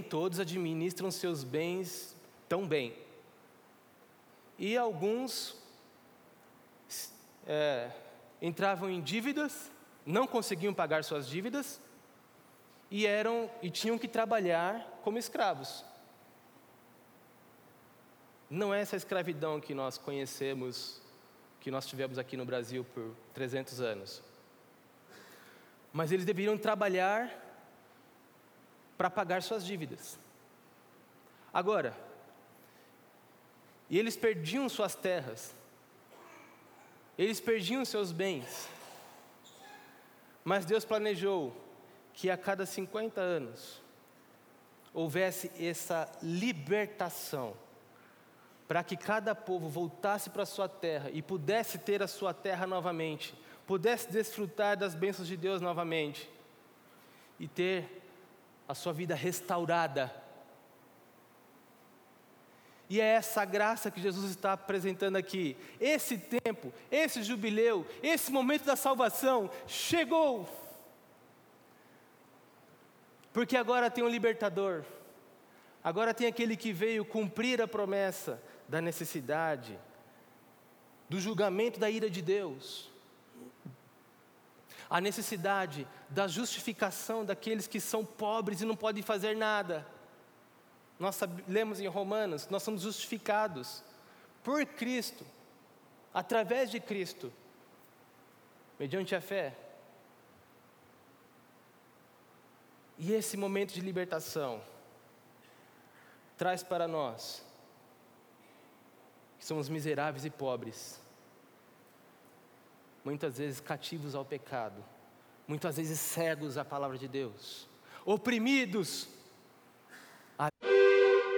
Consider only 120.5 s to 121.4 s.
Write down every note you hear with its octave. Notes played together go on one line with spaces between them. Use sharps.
G4 B4 C5